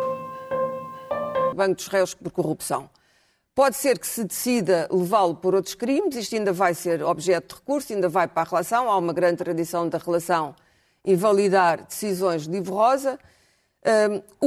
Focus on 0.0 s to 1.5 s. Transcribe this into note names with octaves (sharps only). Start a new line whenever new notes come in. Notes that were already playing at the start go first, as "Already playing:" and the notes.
Already playing: C5
C5
D5
C5